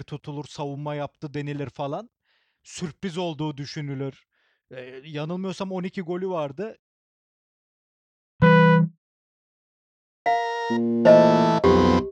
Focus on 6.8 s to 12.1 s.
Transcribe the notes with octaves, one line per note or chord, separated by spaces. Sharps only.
E3 G3 B4
A#4 F5
A#2
E3 A3 C5 D#5 A5
B1 F2 B3 C4 G4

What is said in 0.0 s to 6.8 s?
tutulur, savunma yaptı denilir falan. Sürpriz olduğu düşünülür. Ee, yanılmıyorsam 12 golü vardı